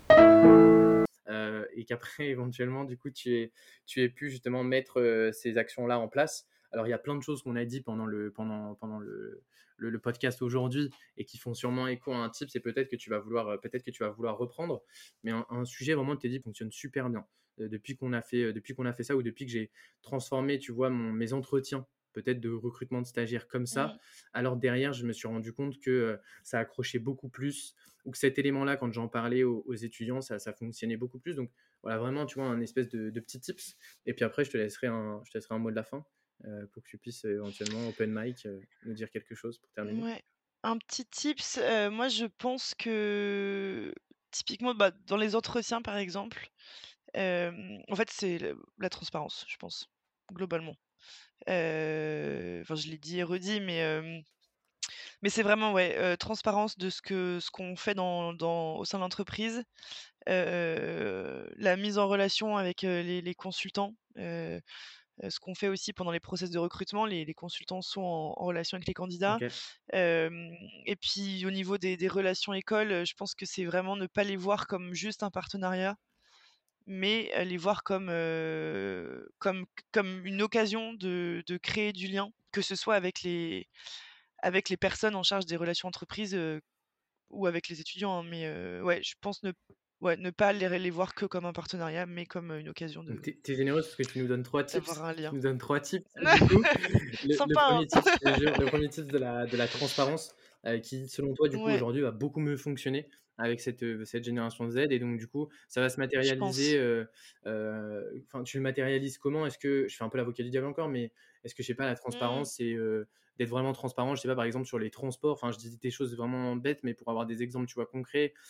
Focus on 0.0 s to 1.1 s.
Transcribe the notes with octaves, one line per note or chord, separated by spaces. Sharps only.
D#5
A2 E5
E3 A3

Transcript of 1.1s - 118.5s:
et qu'après éventuellement, du coup, tu es, pu justement mettre ces actions-là en place. Alors, il y a plein de choses qu'on a dit pendant le, pendant, pendant le, le, podcast aujourd'hui et qui font sûrement écho à un type, c'est peut-être que tu vas vouloir, euh, peut-être que tu vas vouloir reprendre. Mais un, sujet vraiment, tu t'es dit, fonctionne super bien. Euh, depuis qu'on a fait, euh, depuis qu'on a fait ça ou depuis que j'ai transformé, tu vois, mon, mes entretiens peut-être de recrutement de stagiaires comme ça. Alors derrière, je me suis rendu compte que ça accrochait beaucoup plus, ou que cet élément-là, quand j'en parlais aux, étudiants, ça, ça, fonctionnait beaucoup plus. Donc voilà, vraiment, tu vois, un espèce de, de petit tips. Et puis après, je te laisserai un, je te laisserai un mot de la fin. Euh, pour que tu puisses éventuellement, open mic, euh, nous dire quelque chose pour terminer. Un petit tips, euh, moi je pense que typiquement bah, dans les entretiens par exemple, en fait c'est la, transparence, je pense, globalement. Enfin, je l'ai dit et redit, mais mais c'est vraiment ouais, transparence de ce que ce qu'on fait dans, dans, au sein de l'entreprise, la mise en relation avec les consultants ce qu'on fait aussi pendant les process de recrutement, les, consultants sont en, relation avec les candidats. et puis au niveau des, relations écoles, je pense que c'est vraiment ne pas les voir comme juste un partenariat, mais les voir comme, comme, comme une occasion de, de, créer du lien, que ce soit avec les, avec les personnes en charge des relations entreprises ou avec les étudiants. Hein. mais ouais, je pense ne Ouais, ne pas les, les voir que comme un partenariat, mais comme une occasion de. T'es es généreuse parce que tu nous donnes trois tips. Un lien. Tu nous donnes trois tips. Du coup, le, Sympa, le, premier hein. le, premier tip de la, de la transparence, euh, qui, selon toi, du coup, aujourd'hui, va beaucoup mieux fonctionner avec cette, euh, cette génération Z. Et donc, du coup, ça va se matérialiser. Euh, euh, enfin, tu le matérialises comment? Est-ce que, je fais un peu l'avocat du diable encore, mais est-ce que, je sais pas, la transparence, mmh. c'est d'être vraiment transparent, je sais pas, par exemple, sur les transports. Enfin, je dis des choses vraiment bêtes, mais pour avoir des exemples, tu vois, concrets,